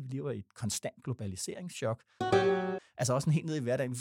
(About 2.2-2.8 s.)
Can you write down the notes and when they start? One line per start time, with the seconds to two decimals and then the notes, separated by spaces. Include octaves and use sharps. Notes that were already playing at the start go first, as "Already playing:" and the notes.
2.21 F#4
2.32 F#3 G4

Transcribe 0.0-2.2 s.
Vi lever i et konstant globaliseringschok.